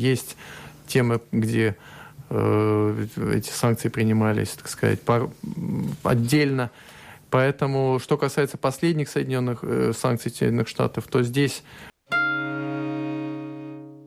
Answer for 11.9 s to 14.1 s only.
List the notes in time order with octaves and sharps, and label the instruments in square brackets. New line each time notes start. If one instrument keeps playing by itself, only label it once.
[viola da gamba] C#3 D#4 [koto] F5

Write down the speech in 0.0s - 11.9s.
Есть темы, где э, эти санкции принимались, так сказать, пар, отдельно. Поэтому, что касается последних Соединенных э, санкций Соединенных Штатов, то здесь